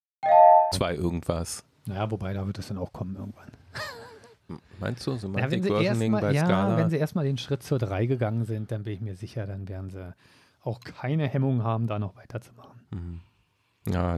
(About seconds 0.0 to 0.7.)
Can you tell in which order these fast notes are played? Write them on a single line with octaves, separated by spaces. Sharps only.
G5 D#5 F5 A5